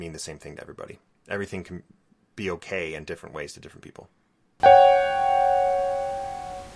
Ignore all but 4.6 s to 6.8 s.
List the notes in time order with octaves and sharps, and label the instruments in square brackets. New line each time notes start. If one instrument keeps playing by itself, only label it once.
[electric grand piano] C#5 F#5 G5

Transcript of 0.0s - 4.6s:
mean the same thing to everybody. Everything can be okay in different ways to different people.